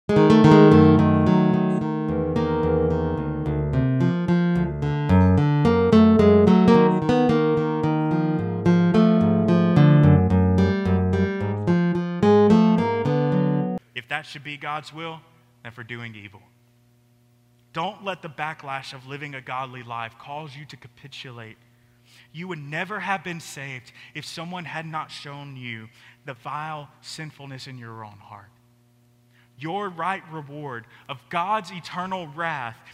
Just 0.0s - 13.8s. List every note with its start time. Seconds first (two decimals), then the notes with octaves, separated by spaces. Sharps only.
0.09 G#3
0.16 D#3
0.30 A3
0.44 D#3
0.51 G#3
0.71 F#2 A3
0.99 D#3
1.26 F#3
1.54 D#3
1.81 D#3
2.09 E2
2.36 D#3 A#3
2.63 E2
2.90 D#3
3.18 D2
3.46 D2
3.73 C3
4.01 F3
4.28 F3
4.56 D2
4.82 D3
5.09 F#2
5.38 D3
5.65 F#2 A#3
5.92 F#2 A3
6.19 F#2 G#3
6.47 F#3 A3
6.68 A#3
6.74 D#3
7.02 D#3
7.09 B3
7.29 D#3 A#3
7.57 D#3
7.83 D#3
8.11 F3
8.39 G#2
8.66 F3
8.94 F3 A3
9.21 G#2
9.48 F3
9.76 D3
10.03 F#2
10.30 F#2
10.58 G3
10.85 F#2
11.13 G3
11.41 G#2
11.68 F3
11.95 F3
12.23 G#2 G#3
12.50 F3 A3
12.77 G#2 A#3
13.05 D3 B3
13.32 F#3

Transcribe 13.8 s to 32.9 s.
if that should be God's will, than for doing evil. Don't let the backlash of living a godly life cause you to capitulate. You would never have been saved if someone had not shown you the vile sinfulness in your own heart. Your right reward of God's eternal wrath,